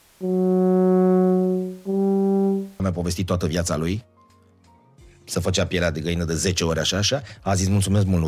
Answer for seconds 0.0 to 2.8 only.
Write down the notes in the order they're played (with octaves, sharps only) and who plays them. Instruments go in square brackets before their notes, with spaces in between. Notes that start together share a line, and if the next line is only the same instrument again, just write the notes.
[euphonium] F#3
G3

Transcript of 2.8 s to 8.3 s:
mi-a povestit toată viața lui, să făcea pielea de găină de 10 ori așa, așa, a zis, mulțumesc mult, nu